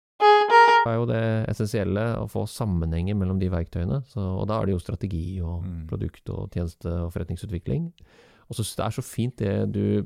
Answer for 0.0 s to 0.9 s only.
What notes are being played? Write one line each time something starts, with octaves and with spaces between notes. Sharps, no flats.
G#4
A#4